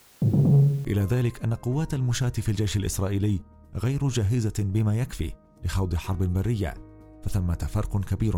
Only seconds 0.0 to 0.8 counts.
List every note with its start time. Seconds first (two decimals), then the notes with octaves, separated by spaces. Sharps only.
0.22 G#2
0.33 C3
0.45 C#3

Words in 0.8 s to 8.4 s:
إلى ذلك أن قوات المشاة في الجيش الإسرائيلي غير جاهزة بما يكفي لخوض حرب برية فثمة فرق كبير